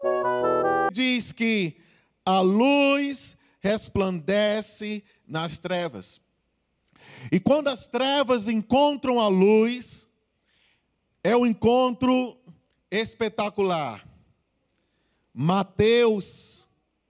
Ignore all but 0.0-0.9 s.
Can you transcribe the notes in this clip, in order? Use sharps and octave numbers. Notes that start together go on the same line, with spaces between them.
B2 C#5
B2 B4
E2 A4
E2 G4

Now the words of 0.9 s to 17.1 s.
diz que a luz resplandece nas trevas. E quando as trevas encontram a luz, é um encontro espetacular. Mateus,